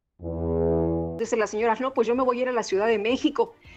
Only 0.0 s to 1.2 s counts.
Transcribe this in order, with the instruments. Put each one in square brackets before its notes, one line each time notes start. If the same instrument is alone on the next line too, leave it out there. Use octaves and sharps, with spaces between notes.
[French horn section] E2